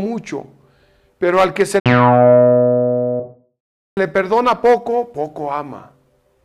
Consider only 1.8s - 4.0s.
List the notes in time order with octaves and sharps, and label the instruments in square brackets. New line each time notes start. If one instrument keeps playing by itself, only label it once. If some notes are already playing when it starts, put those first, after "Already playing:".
[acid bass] B2